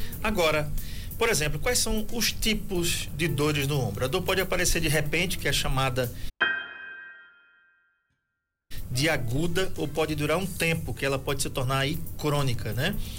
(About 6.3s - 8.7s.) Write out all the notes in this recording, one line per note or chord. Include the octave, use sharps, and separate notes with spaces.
F6 G6 G#6 A#6 D#7 G7